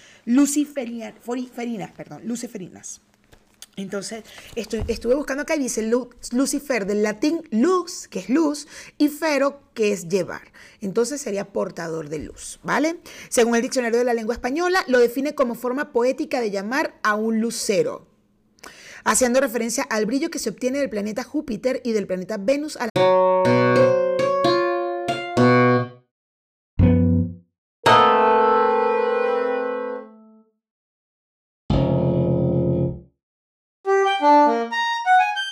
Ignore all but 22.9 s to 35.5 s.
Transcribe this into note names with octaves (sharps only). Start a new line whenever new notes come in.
F#3
B2
C5
C#5
F4
F5
B2
F#2 F3 B3
A3 A#3 C4 A#4 B4 D#5 F#5
F1 C#2
G4
G5
D4
A#3
A#5
F#5
G#5
G6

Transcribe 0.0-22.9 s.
luciferinas, perdón, luciferinas. Entonces, estuve buscando acá y dice Lucifer, del latín lux, que es luz, y fero, que es llevar. Entonces sería portador de luz, ¿vale? Según el diccionario de la lengua española, lo define como forma poética de llamar a un lucero, haciendo referencia al brillo que se obtiene del planeta Júpiter y del planeta Venus al